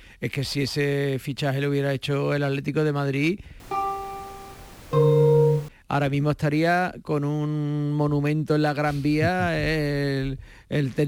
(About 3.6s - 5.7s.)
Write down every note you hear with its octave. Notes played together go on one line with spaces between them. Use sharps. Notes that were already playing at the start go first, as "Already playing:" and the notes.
G4
D3 A#4 C5